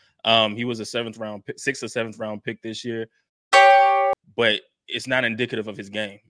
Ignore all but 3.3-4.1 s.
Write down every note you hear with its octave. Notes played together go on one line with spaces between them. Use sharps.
G4 C#5